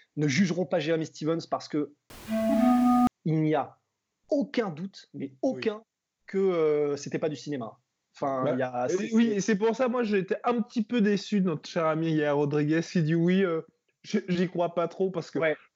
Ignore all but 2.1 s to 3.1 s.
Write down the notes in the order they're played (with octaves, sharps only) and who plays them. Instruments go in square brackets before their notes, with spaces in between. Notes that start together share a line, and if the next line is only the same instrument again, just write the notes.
[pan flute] A3
C#4
B3